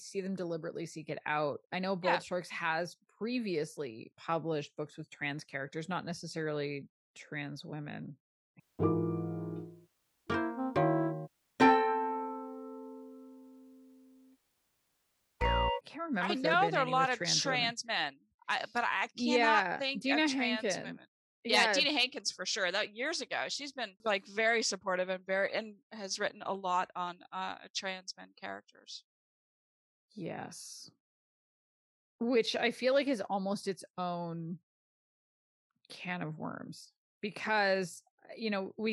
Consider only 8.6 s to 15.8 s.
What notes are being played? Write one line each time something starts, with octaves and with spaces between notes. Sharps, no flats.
G#2 E3 F4 A#4 D6
A#3 E4 A#4 C5
C4
D#3 E4 F#4 C#5 F5
C4 A4 G5
A#1 B4 C#5 A#5